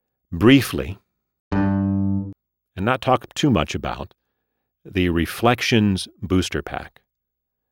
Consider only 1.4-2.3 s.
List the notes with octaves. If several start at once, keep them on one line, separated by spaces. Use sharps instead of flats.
G2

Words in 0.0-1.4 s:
briefly